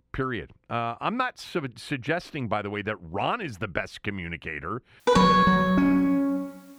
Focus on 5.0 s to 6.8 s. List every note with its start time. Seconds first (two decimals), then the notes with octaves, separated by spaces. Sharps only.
5.07 B4
5.15 F#3 C#5
5.47 F#3
5.77 C#4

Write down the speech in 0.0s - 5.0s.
Period. Uh, I'm not su- suggesting, by the way, that Ron is the best communicator